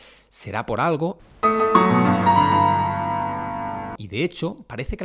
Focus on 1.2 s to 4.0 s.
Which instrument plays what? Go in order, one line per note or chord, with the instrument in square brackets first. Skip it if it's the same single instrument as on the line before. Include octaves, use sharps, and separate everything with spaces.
[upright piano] A3 D#6
A3 D#6
F#3 C#6
B2
G2
G2
A#5
D3 B5
G2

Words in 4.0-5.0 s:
y de hecho parece que